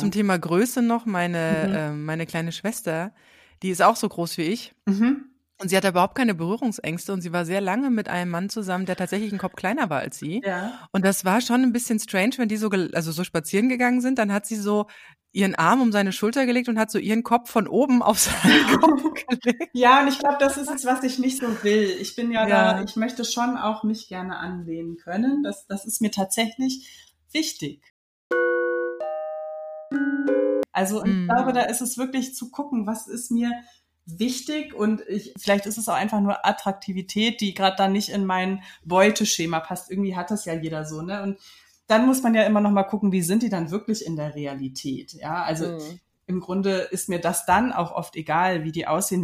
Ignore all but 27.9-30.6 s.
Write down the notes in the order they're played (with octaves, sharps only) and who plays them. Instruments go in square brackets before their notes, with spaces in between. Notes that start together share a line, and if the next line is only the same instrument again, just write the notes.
[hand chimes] F4 B4 C#6 F#6
D#5 G5
C#4 D4 F#6
D4 G#4 B4 C5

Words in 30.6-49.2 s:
Also ich mm. glaube, da ist es wirklich zu gucken, was ist mir wichtig und ich, vielleicht ist es auch einfach nur Attraktivität, die gerade dann nicht in mein Beuteschema passt. Irgendwie hat das ja jeder so, ne? Und dann muss man ja immer noch mal gucken, wie sind die dann wirklich in der Realität? Ja, also mhm im Grunde ist mir das dann auch oft egal, wie die aussehen,